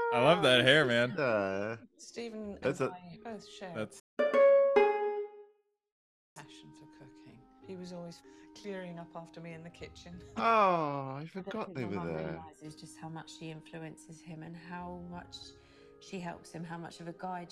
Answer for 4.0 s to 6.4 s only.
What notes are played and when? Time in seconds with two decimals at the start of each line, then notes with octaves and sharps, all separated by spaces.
4.19 D5
4.33 C#5
4.76 G#4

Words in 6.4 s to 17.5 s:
a passion for cooking. He was always clearing up after me in the kitchen. oh, I I forgot don't they think were my mum there. realises just how much she influences him and how much she helps him, how much of a guide